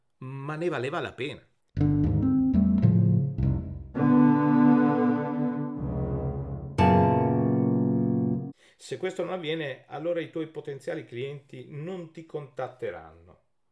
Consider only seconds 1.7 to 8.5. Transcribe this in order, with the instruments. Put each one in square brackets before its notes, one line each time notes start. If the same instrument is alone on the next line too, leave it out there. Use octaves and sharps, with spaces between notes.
[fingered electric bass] G1 D3
D#2 G#2
C4
E2 G3 A3
A2 C#3 F3
F1 C2
[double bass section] D3 B3
F1 C#2
[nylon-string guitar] F#2 A#2 C#3 B3 A5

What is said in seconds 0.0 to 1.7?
ma ne valeva la pena.